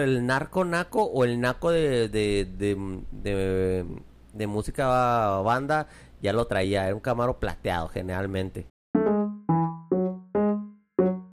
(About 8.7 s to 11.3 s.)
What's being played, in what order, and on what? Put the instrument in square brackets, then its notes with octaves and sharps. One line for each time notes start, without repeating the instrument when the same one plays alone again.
[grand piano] A3
G#3
E3
F#3
G#3
F#3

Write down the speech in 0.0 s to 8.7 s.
el narco naco o el naco de, de, de, de, de música banda ya lo traía. Era un Camaro plateado generalmente.